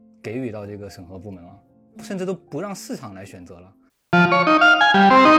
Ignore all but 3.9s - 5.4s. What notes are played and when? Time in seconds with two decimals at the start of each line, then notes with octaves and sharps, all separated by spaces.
4.13 F3
4.32 C#5
4.47 D#4
4.61 F5
4.81 G#5
4.94 G3
5.10 C4
5.25 D#4